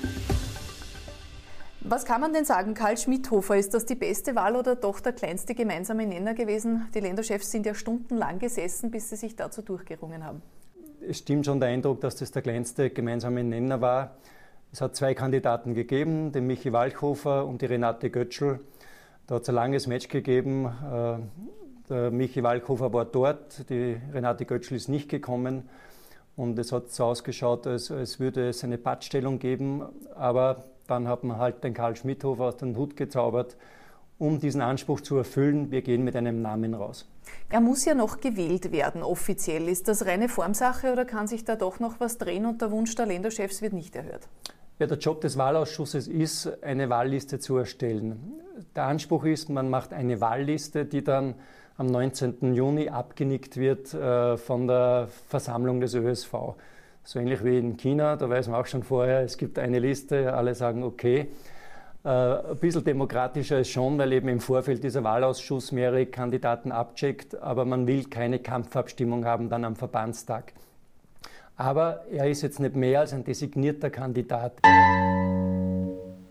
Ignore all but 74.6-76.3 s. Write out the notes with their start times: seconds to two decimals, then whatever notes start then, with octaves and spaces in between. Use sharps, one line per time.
74.64 F#2 A5 B5 B6